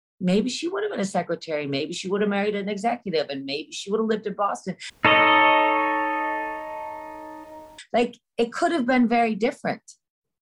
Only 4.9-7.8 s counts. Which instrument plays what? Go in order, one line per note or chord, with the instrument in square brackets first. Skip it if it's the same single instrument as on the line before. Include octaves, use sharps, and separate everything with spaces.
[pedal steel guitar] D#4 A4 C#5 D#5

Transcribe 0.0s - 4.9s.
maybe she would have been a secretary. Maybe she would have married an executive, and maybe she would have lived in Boston.